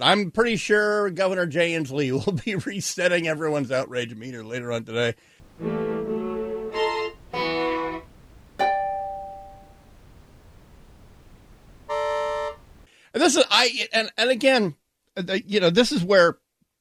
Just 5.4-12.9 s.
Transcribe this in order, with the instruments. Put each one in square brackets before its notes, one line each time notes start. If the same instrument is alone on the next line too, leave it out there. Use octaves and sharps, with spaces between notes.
[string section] E3 G3 A3 A#3
F#3 A3
F4 A4 D#5 A5 A#5 C6
[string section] E3 F#4 [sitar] B3
[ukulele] D5 G5
[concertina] A4 D5 A#5 C6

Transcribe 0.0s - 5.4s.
I'm pretty sure Governor Jay Inslee will be resetting everyone's outrage meter later on today.